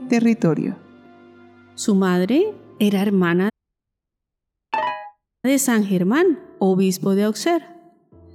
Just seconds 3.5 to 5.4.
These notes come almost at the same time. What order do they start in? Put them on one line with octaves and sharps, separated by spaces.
A5 D#5 B5 G#5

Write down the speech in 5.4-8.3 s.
de San Germán, obispo de Auxerre.